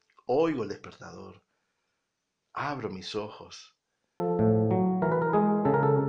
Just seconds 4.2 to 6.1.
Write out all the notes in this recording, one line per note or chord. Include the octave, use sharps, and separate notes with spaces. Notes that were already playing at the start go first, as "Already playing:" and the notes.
Already playing: F3 A4
A2
F#3
E3 A#4
B4
A#4
G#3 G#4
C#3 A4
A#4
A4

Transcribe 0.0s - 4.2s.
oigo el despertador, abro mis ojos,